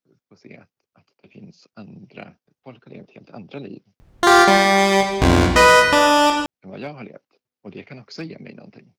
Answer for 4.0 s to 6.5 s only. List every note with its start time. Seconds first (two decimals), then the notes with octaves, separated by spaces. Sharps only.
4.23 F4 G4
4.48 G3
5.21 B1 F2
5.56 B4 D#5
5.92 D4